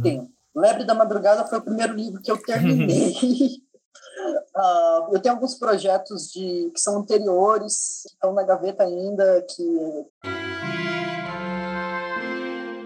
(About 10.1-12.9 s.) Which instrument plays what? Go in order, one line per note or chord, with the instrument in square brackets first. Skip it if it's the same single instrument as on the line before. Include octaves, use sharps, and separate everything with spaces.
[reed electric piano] G2 C#4 F#4 [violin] E4 [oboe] F5
[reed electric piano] C#3 E3 G3 [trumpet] F4
[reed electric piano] C#2 F#3 F6 [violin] F4 [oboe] A4 [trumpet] C5
[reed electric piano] A3 F4 [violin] A#3 C4